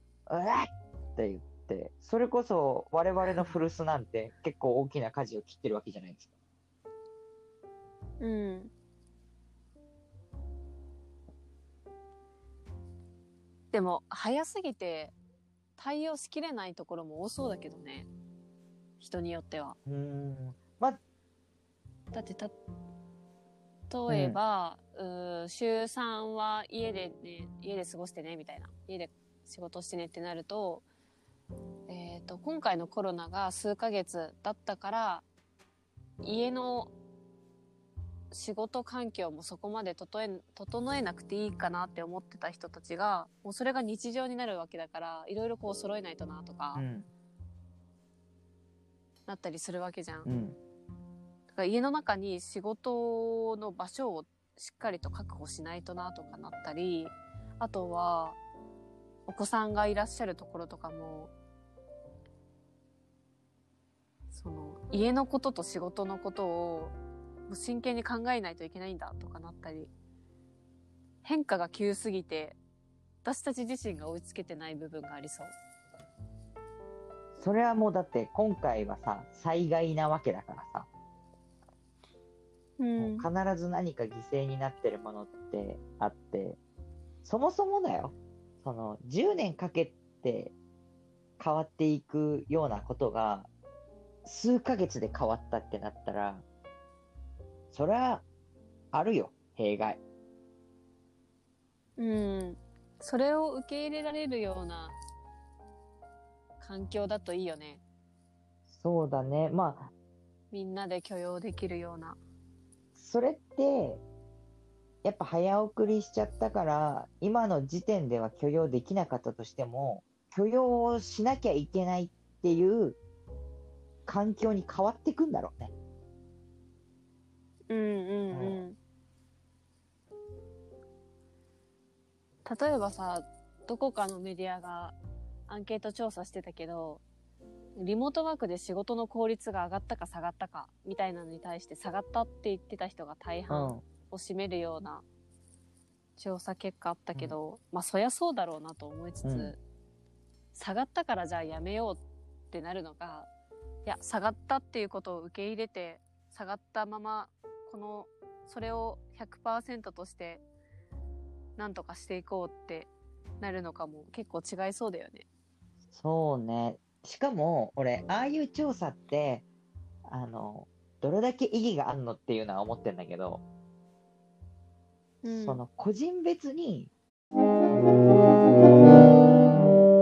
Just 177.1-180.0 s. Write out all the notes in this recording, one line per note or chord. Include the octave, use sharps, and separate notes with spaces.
G#3 C4 D#4
D4 F4
B2
F4 G#4
G#3 D#4 G4
C4 D#4
B2 C4 D#4
D4 F4
D#3 B3 D4
D#3
G3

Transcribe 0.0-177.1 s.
うわっって言って、それこそ我々の古巣なんて 結構大きな舵を切ってるわけじゃないですか。うん。でも、早すぎて対応しきれないところも多そうだけどね。人によっては。うーん。ま、だってた、例えば、うー週3は家でね、家で過ごしてね、みたいな。家で仕事してねってなると、えっ、と、今回のコロナが数ヶ月だったから、家の仕事環境もそこまで整え、整えなくていいかなって思ってた人たちが、もうそれが日常になるわけだから、いろいろこう揃えないとなとかう、ん。なったりするわけじゃん。うん。だから家の中に仕事の場所をしっかりと確保しないとなとかなったり、あとは、お子さんがいらっしゃるところとかも、その、家のことと仕事のことを真剣に考えないといけないんだとかなったり、変化が急すぎて、私たち自身が追いつけてない部分がありそう。それはもうだって今回はさ、災害なわけだからさ、うん必ず何か犠牲になってるものってあって、そもそもだよ。その、10年かけて 変わっていくようなことが、数ヶ月で変わったってなったら、そりゃ、あるよ、弊害。うん。それを受け入れられるような環境だといいよね。そうだね。まあ、みんなで許容できるような。それって、やっぱ早送りしちゃったから、今の時点では許容できなかったとしても、許容をしなきゃいけないっていう環境に変わってくんだろうね。うんうんうん。例えばさ、どこかのメディアがアンケート調査してたけど、リモートワークで仕事の効率が上がったか下がったかみたいなのに対して下がったって言ってた人が大う半ん。を占めるような調査結果あったけど、まあそりゃそうだろうなと思いつつ、うん下がったからじゃあやめようってなるのか、いや、下がったっていうことを受け入れて、下がったまま、この、それを100%として、なんとかしていこうってなるのかも結構違いそうだよね。そうね。しかも、俺、ああいう調査って、あの、どれだけ意義があんのっていうのは思ってんだけど、うんその個人別に